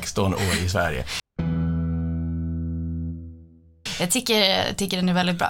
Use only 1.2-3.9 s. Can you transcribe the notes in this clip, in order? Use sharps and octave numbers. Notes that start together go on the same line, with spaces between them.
E2 E3